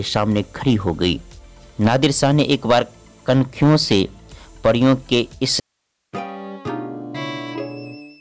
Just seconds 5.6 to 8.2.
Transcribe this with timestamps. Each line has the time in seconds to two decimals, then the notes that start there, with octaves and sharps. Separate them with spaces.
6.15 G3 C#4 B4 F5 G5 D#6
6.65 B2 D3 A3 D#4 F4 G4 G#4
7.14 C#3 E4 C#5 C7
7.55 E4 G#4 C#5 E7